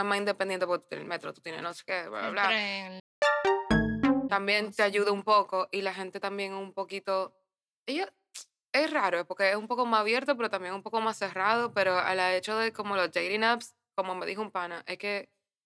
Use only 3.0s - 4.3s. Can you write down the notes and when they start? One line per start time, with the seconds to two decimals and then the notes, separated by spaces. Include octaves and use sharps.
3.22 D5 A5 D6 F6 A6 A#6
3.45 G4 A#5
3.70 A1 D#3 A3 G#6
4.03 C4 C#4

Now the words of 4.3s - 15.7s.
también te ayuda un poco y la gente también un poquito, ella, es raro, porque es un poco más abierto, pero también un poco más cerrado, pero al hecho de como los dating apps, como me dijo un pana, es que,